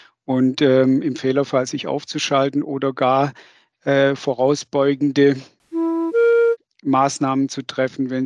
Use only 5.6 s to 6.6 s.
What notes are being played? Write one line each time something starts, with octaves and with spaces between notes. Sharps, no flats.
E4
A#4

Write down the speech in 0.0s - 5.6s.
und ähm, im Fehlerfall sich aufzuschalten oder gar äh, vorausbeugende